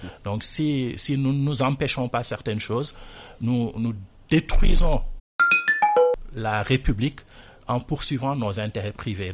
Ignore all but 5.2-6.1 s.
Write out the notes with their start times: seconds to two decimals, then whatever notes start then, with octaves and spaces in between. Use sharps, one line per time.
5.40 F6
5.51 D#7
5.68 A6
5.82 G#5
5.96 B4